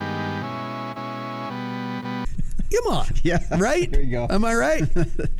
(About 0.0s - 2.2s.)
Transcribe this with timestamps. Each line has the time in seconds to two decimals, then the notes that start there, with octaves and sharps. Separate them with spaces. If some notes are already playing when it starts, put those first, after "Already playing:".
Already playing: G2 D#3 G#3 B3 G4
0.42 B2 G#3 C#4 E4
0.96 B2 G#3 C#4 E4
1.49 B2 G3 B3
2.02 B2 G3 B3